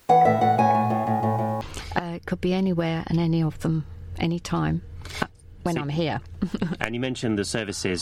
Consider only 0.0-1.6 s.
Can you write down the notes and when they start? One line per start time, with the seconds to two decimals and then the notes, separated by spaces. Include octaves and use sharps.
0.09 E3 F#5
0.25 A2 E5
0.41 A2 F#5
0.58 A2 G#5
0.75 A3
0.90 A2
1.07 A2
1.23 A2
1.39 A2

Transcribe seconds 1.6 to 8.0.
Uh, it could be anywhere and any of them, any anytime when I'm here. and you mentioned the services.